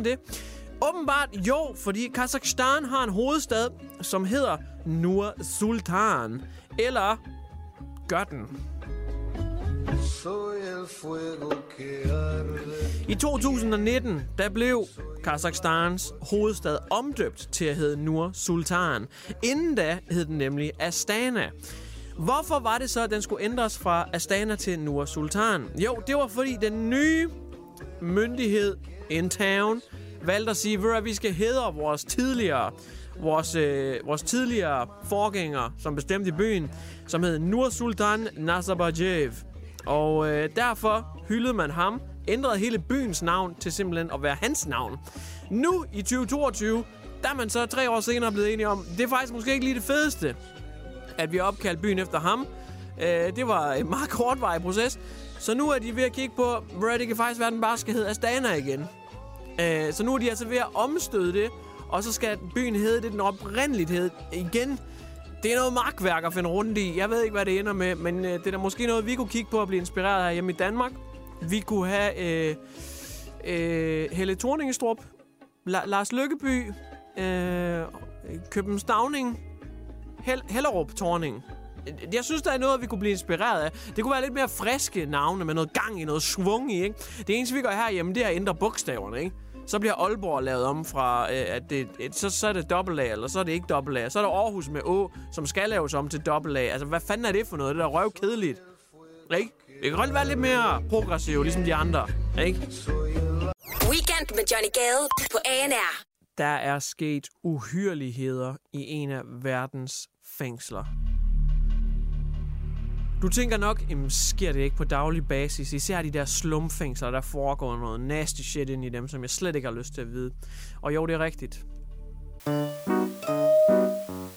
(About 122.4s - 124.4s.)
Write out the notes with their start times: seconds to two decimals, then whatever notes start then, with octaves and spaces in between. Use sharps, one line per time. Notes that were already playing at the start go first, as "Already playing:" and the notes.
122.46 D3 D5
122.87 G3 B3 D#4 F#4
123.22 E5
123.27 D3 D#5
123.68 G3 B3 D#4 F#4
124.08 F#2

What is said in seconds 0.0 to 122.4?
det? Åbenbart jo, fordi Kazakhstan har en hovedstad, som hedder Nur Sultan. Eller gør den. I 2019, der blev Kazakhstans hovedstad omdøbt til at hedde Nur Sultan. Inden da hed den nemlig Astana. Hvorfor var det så, at den skulle ændres fra Astana til Nur Sultan? Jo, det var fordi den nye myndighed in town valgte at sige, at vi skal hedre vores tidligere vores, øh, vores tidligere forgængere, som bestemte i byen, som hed Nur Sultan Nazarbayev. Og øh, derfor hyldede man ham, ændrede hele byens navn til simpelthen at være hans navn. Nu i 2022, der er man så tre år senere blevet enige om, det er faktisk måske ikke lige det fedeste, at vi opkaldt byen efter ham. Øh, det var en meget kortvarig proces. Så nu er de ved at kigge på, hvor det kan faktisk være, den bare skal hedde Astana igen. Øh, så nu er de altså ved at omstøde det, og så skal byen hedde det, den oprindeligt hed igen. Det er noget magtværk at finde rundt i. Jeg ved ikke, hvad det ender med, men øh, det er da måske noget, vi kunne kigge på og blive inspireret af hjemme i Danmark. Vi kunne have øh, øh, Helle Thorningestrup, La- Lars Lykkeby, øh, Køben Stavning, Hel- Hellerup Thorning. Jeg synes, der er noget, vi kunne blive inspireret af. Det kunne være lidt mere friske navne med noget gang i, noget svung i, ikke? Det eneste, vi gør herhjemme, det er at ændre bogstaverne, ikke? Så bliver Aalborg lavet om fra, øh, at det, et, så, så er det dobbelt A, eller så er det ikke dobbelt A. Så er der Aarhus med Å, som skal laves om til dobbelt A. Altså, hvad fanden er det for noget? Det er da røvkedeligt. Ikke? Det kan godt være lidt mere progressiv, ligesom de andre. Ikke? Weekend med Johnny Gade på ANR. Der er sket uhyreligheder i en af verdens fængsler. Du tænker nok, jamen, sker det ikke på daglig basis? Især de der slumfængsler, der foregår noget nasty shit ind i dem, som jeg slet ikke har lyst til at vide. Og jo, det er rigtigt.